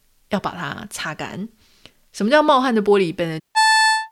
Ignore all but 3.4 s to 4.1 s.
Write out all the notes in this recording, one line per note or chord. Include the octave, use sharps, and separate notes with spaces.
A5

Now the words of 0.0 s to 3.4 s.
要把它擦干。什么叫冒汗的玻璃杯呢？